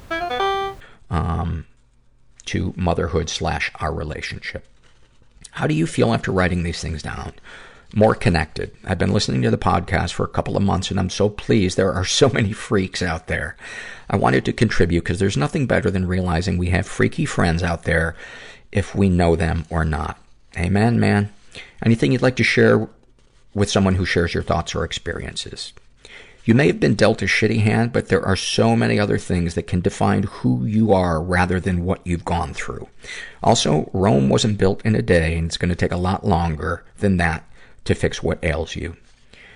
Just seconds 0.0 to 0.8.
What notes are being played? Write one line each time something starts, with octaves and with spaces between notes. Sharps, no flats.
E4
F4
B3
G4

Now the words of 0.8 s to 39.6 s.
um, to motherhood slash our relationship. How do you feel after writing these things down? More connected. I've been listening to the podcast for a couple of months and I'm so pleased there are so many freaks out there. I wanted to contribute because there's nothing better than realizing we have freaky friends out there if we know them or not. Amen, man. Anything you'd like to share with someone who shares your thoughts or experiences? You may have been dealt a shitty hand, but there are so many other things that can define who you are rather than what you've gone through. Also, Rome wasn't built in a day, and it's going to take a lot longer than that to fix what ails you.